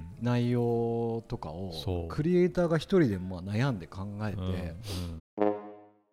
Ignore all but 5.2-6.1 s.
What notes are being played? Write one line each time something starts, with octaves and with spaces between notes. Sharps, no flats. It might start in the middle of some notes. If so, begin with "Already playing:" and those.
G#2